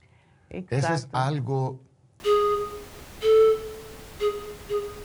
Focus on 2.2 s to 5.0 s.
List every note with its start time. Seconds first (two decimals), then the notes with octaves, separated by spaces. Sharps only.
2.25 G#4
3.22 A4
4.20 G#4
4.69 G#4